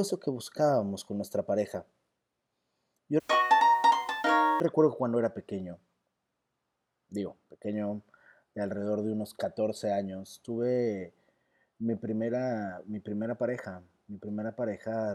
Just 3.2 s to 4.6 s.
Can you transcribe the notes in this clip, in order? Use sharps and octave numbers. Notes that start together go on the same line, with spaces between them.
F#4 A#4 D#5 C#6
A5
A#5
A#5
C6
A5
D#4 A#4 C#5 F5